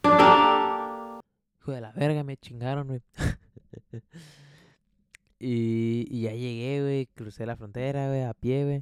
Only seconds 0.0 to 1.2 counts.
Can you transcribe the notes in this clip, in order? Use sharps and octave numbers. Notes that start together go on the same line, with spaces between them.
D4
A#3 D4 G4 A4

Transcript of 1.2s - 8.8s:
Hijo de la verga, me chingaron, güey. y, ya llegué, güey. Crucé la frontera, güey, a pie, güey.